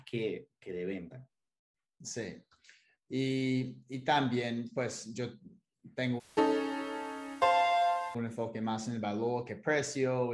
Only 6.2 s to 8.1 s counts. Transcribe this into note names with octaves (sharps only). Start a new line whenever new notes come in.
C#4 D#4 A4
C5 F5 A5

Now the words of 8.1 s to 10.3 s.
un enfoque más en el valor que precio